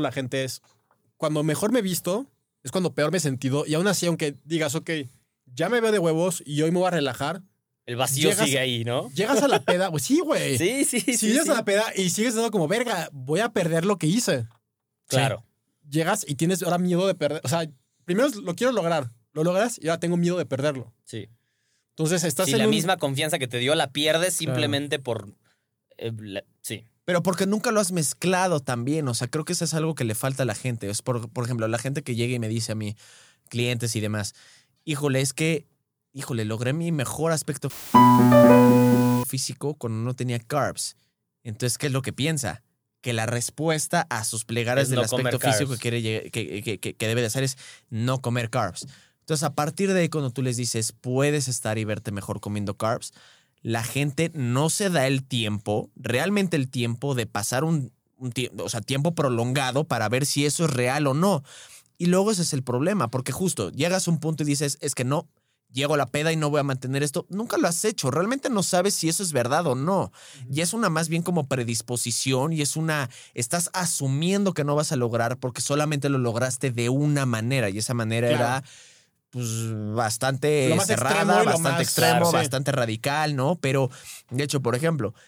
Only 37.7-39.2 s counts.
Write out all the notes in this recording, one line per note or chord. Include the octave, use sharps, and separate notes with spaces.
B2 B5
B2
D5
B2
B4
B2
B2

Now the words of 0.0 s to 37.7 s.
a la gente es, cuando mejor me he visto, es cuando peor me he sentido. Y aún así, aunque digas, ok, ya me veo de huevos y hoy me voy a relajar, el vacío llegas- sigue ahí, ¿no? llegas a la peda, pues sí, güey. Sí, sí, Si sí. llegas sí. a la peda y sigues dando como, verga, voy a perder lo que hice. Claro. Llegas y tienes ahora miedo de perder. O sea, primero lo quiero lograr. Lo logras y ahora tengo miedo de perderlo. Sí. Entonces estás Si en la un- misma confianza que te dio la pierdes simplemente por. eh, la- sí. Pero porque nunca lo has mezclado también. O sea, creo que eso es algo que le falta a la gente. Es por, por ejemplo, la gente que llega y me dice a mí, clientes y demás, híjole, es que, híjole, logré mi mejor aspecto